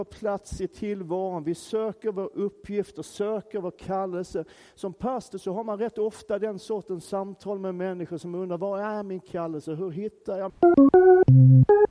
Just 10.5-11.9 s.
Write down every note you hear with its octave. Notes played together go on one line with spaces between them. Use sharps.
F4
C#4
F#4
C3
G#4